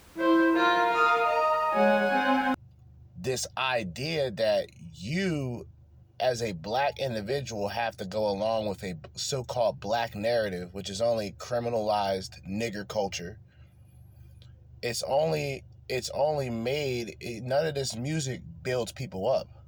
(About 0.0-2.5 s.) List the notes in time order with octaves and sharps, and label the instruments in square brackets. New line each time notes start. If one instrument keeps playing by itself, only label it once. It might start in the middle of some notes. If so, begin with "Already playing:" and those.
[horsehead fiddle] E4 C5
[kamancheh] F4 [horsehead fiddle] A#4
[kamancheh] F5 D#6
D#5 A#5
[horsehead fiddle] G#3 C#5 [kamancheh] F#5 G#5
[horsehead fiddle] C4